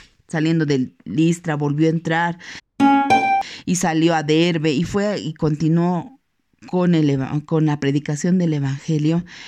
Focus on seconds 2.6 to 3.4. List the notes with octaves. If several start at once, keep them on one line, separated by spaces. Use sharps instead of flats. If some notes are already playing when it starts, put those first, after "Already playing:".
C#4
G5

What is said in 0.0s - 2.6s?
saliendo de Listra, volvió a entrar